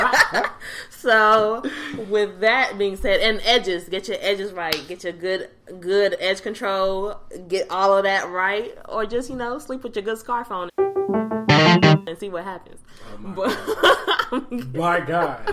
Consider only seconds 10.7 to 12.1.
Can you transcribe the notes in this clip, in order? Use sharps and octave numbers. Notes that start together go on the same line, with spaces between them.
G4
G4
G3
A3
A3
D3 G3
D#3
F3 A3
D#3 G3